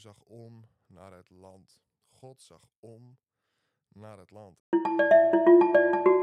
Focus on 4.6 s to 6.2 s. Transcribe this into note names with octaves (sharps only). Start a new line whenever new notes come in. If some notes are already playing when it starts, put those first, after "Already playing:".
E4
A5
D5
E5
E4
F4
A5
D5
A5
F#4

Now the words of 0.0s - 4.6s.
zag om naar het land. God zag om naar het land.